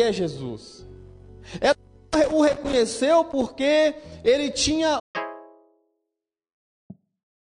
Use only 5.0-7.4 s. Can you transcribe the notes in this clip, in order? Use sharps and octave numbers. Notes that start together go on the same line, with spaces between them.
E4 G#4 C5 C#5 D#5